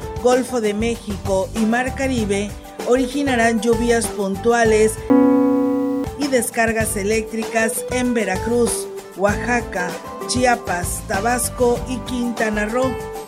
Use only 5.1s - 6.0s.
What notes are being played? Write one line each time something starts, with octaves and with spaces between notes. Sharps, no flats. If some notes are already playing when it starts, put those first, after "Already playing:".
Already playing: B3 C#4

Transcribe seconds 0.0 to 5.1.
Golfo de México y Mar Caribe, originarán lluvias puntuales